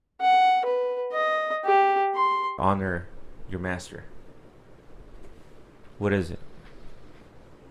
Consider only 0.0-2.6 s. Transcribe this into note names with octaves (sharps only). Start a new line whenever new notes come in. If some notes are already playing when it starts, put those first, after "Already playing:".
F#5
B4
D#5
G4
C6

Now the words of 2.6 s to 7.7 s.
honor your Master? What is it?